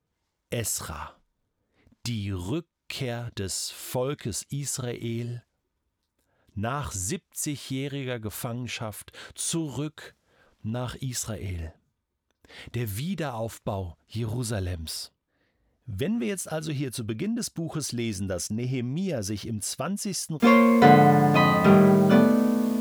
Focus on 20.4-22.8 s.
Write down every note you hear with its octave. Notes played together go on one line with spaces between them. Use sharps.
A#3 F4 C5 C#5
G#2 D3 F3 A4 F#5 B5
F2 D#5 B5
A2 D#3 G3
A3 B3 D5 F#6